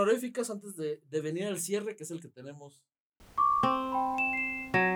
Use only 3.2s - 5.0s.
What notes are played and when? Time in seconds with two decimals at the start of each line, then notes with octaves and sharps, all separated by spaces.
3.38 C#6 D6
3.63 C4
3.92 G5 B5
4.14 G5 E7
4.33 C7 E7
4.74 F#3 G#6 A#6 E7